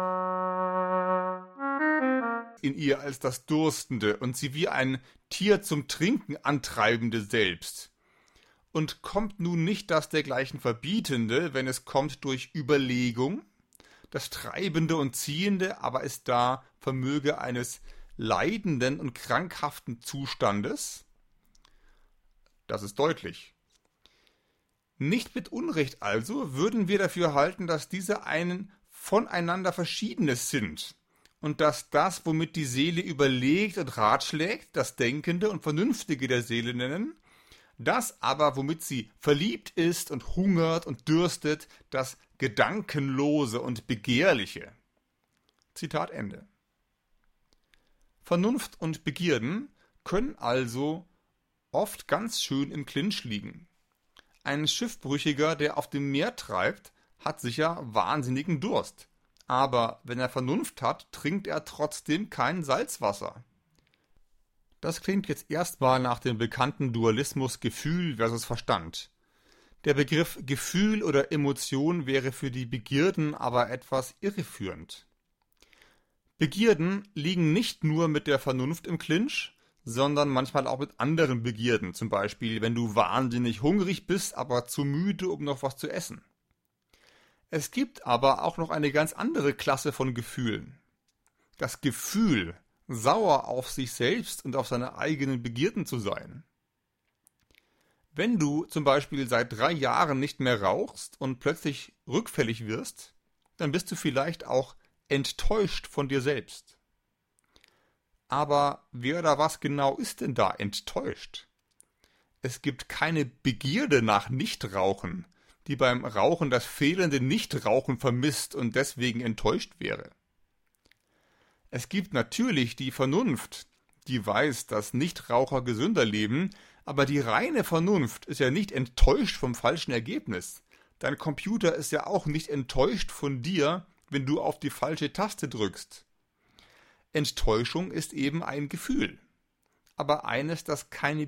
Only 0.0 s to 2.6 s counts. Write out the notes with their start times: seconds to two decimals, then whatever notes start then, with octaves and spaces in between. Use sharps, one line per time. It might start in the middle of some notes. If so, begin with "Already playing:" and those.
Already playing: F#3
1.58 C#4
1.79 D#4
2.00 C4
2.21 A#3